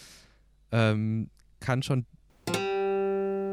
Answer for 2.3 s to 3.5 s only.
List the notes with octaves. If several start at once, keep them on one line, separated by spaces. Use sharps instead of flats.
F3
G3